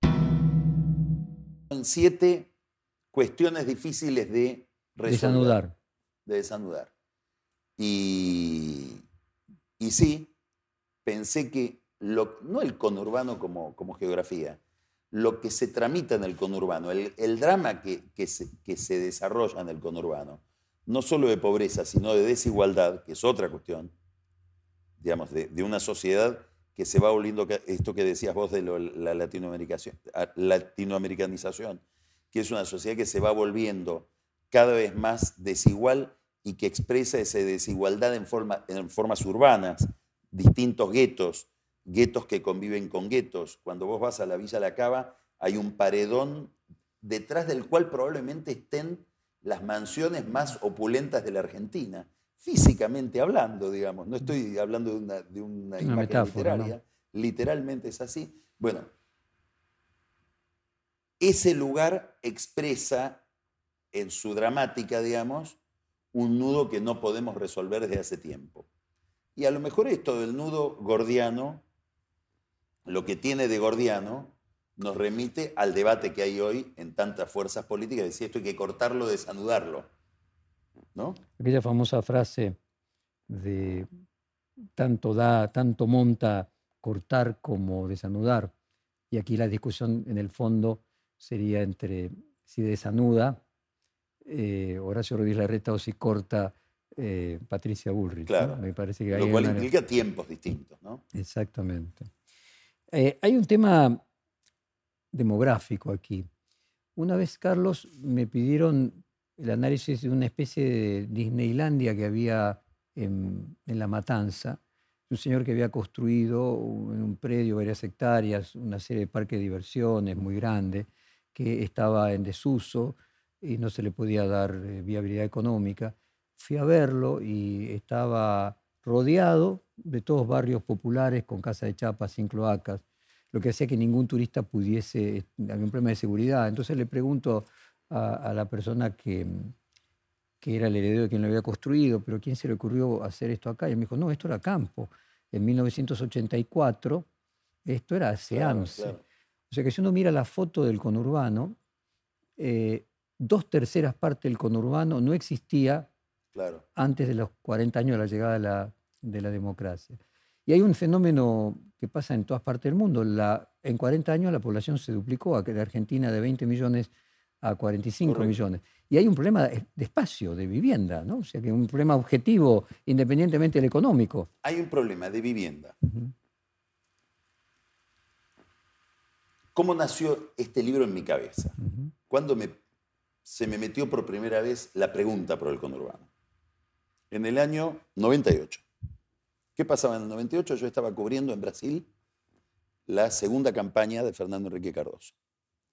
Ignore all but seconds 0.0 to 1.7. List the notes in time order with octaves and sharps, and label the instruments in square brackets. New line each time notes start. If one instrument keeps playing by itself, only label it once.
[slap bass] C2 D#3 E3 B3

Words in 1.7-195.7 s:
En siete cuestiones difíciles de resolver. Desanudar. de desanudar. Y, y sí, pensé que lo- no el conurbano como, como geografía, lo que se tramita en el conurbano, el, el drama que, que se, que se desarrolla en el conurbano, no solo de pobreza, sino de desigualdad, que es otra cuestión, digamos, de, de una sociedad que se va volviendo, esto que decías vos de lo- la latinoamericación- latinoamericanización, que es una sociedad que se va volviendo cada vez más desigual y que expresa esa desigualdad en, forma- en formas urbanas, distintos guetos, guetos que conviven con guetos. Cuando vos vas a la Villa La Cava, hay un paredón detrás del cual probablemente estén las mansiones más opulentas de la Argentina, físicamente hablando, digamos. No estoy hablando de una, de una Una imagen metáfora, ¿no? literaria, literalmente es así. Bueno, ese lugar expresa en su dramática, digamos, un nudo que no podemos resolver desde hace tiempo. Y a lo mejor esto del nudo gordiano lo que tiene de gordiano nos remite al debate que hay hoy en tantas fuerzas políticas, de si esto hay que cortarlo, desanudarlo. ¿No? Aquella famosa frase de tanto da, tanto monta cortar como desanudar. Y aquí la discusión en el fondo sería entre si desanuda eh, Horacio Rodríguez Larreta o si corta eh, Patricia Bullrich. Claro. Me parece que Lo cual implica tiempos distintos, ¿no? Exactamente. Eh, hay un tema demográfico aquí. Una vez, Carlos, me pidieron el análisis de una especie de Disneylandia que había en, en La Matanza, un señor que había construido en un predio varias hectáreas, una serie de parques de diversiones muy grande, que estaba en desuso y no se le podía dar eh, viabilidad económica. Fui a verlo y estaba rodeado de todos barrios populares con casa de chapas sin cloacas, lo que hacía que ningún turista pudiese, había un problema de seguridad. Entonces le pregunto a, a la persona que, que era el heredero de quien lo había construido, pero ¿quién se le ocurrió hacer esto acá? Y él me dijo, no, esto era campo. En 1984, esto era. Claro, claro. O sea que si uno mira la foto del conurbano, eh, dos terceras partes del conurbano no existía Claro. antes de los 40 años de la llegada de la, de la democracia. Y hay un fenómeno que pasa en todas partes del mundo. La, en 40 años la población se duplicó, de Argentina de 20 millones a 45 Correcto. millones. Y hay un problema de de espacio, de vivienda, ¿no? O sea que un problema objetivo independientemente del económico. Hay un problema de vivienda. ¿Cómo nació este libro en mi cabeza? ¿Cuándo me, se me metió por primera vez la pregunta por el conurbano? En el año 98. ¿Qué pasaba en el 98? Yo estaba cubriendo en Brasil la segunda campaña de Fernando Enrique Cardoso.